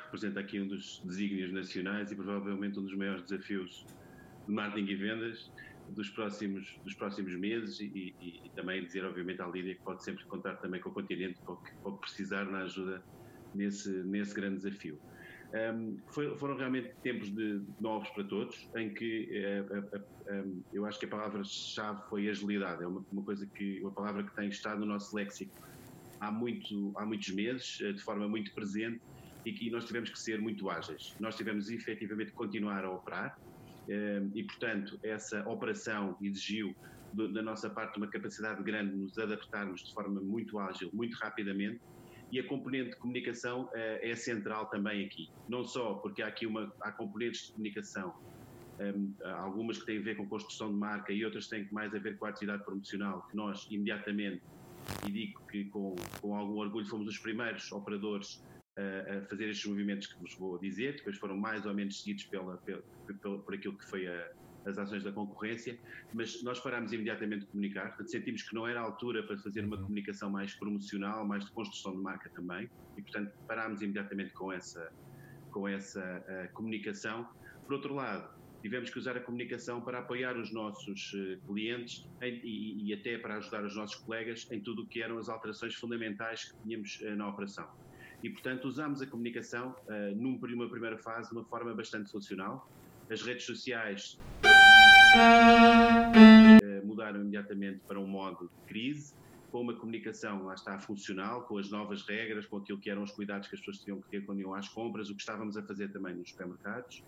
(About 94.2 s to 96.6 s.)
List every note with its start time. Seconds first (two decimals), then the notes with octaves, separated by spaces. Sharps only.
94.45 G5
95.16 A#3
96.14 A3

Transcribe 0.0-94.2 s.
representa aqui um dos desígnios nacionais e provavelmente um dos maiores desafios de marketing e vendas dos próximos, dos próximos meses e, e, e, também dizer, obviamente, à Lídia que pode sempre contar também com o continente para o que, precisar na ajuda nesse, nesse grande desafio. Um, foi, foram realmente tempos de, de, novos para todos, em que uh, eu acho que a palavra-chave foi agilidade. É uma, uma, coisa que, uma palavra que tem estado no nosso léxico há, muito, há muitos meses, eh, de forma muito presente, e que nós tivemos que ser muito ágeis. Nós tivemos efetivamente que continuar a operar, e, portanto, essa operação exigiu da nossa parte uma capacidade grande de nos adaptarmos de forma muito ágil, muito rapidamente, e a componente de comunicação uh, é central também aqui. Não só porque há aqui uma, há componentes de comunicação, um, ehm, algumas que têm a ver com construção de marca e outras têm mais a ver com a atividade promocional, que nós imediatamente, e digo que com, com algum orgulho fomos os primeiros operadores uh, a fazer estes movimentos que vos vou dizer, depois foram mais ou menos seguidos pela, pela por aquilo que foi a as ações da concorrência, mas nós parámos imediatamente de comunicar, sentimos que não era a altura para fazer uma uhum. comunicação mais promocional, mais de construção de marca também, e portanto parámos imediatamente com essa, com essa uh, comunicação. Por outro lado, tivemos que usar a comunicação para apoiar os nossos uh, clientes em, e, e, até para ajudar os nossos colegas em tudo o que eram as alterações fundamentais que tínhamos uh, na operação. E, portanto, usámos a comunicação uh, numa primeira fase de uma forma bastante funcional, as redes sociais